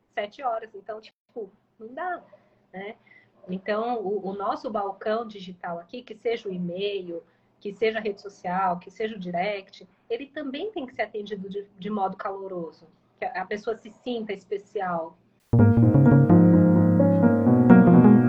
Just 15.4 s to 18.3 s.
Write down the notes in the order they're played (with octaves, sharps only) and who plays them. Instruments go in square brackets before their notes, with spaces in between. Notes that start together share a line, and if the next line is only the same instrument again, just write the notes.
[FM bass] A#2
[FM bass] G#2 [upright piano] A#3
[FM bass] A#2
[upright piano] G#2
[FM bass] C#3
[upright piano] A#3
[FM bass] C#3
[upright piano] G#2 [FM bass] F3
[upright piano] G#2
G#2
C#4
A#3
B2
[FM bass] F#3 [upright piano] A#3
[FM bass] F3
[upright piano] B2
[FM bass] G#3